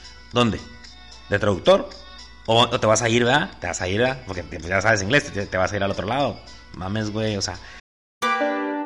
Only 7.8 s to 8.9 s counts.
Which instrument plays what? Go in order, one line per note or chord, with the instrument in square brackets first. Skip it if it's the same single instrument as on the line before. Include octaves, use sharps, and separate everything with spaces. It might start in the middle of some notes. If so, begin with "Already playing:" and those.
[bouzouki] A#3 G4 B4 [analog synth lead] D6
[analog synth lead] D4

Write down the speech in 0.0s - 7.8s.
¿Dónde? ¿De traductor? O, te vas a ir, ¿verdad? Te vas a ir, ¿verdad? Porque ya sabes inglés, te vas a ir al otro lado mames, güey, o sea,